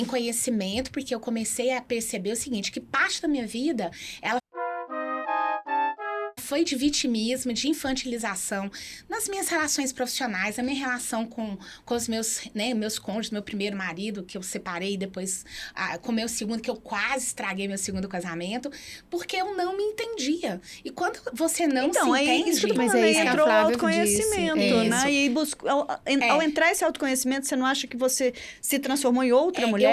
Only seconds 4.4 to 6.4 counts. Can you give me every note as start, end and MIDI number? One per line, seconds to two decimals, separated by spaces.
4.54 4.82 65
4.54 4.82 71
4.89 5.19 60
4.89 5.19 63
4.89 5.19 75
5.26 5.54 63
5.26 5.54 64
5.26 5.54 72
5.26 5.54 75
5.26 5.54 80
5.26 5.54 81
5.66 5.89 61
5.66 5.89 63
5.66 5.89 67
5.66 5.89 81
5.99 6.25 68
5.99 6.25 76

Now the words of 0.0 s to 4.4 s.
em conhecimento, porque eu comecei a perceber o seguinte, que parte da minha vida, ela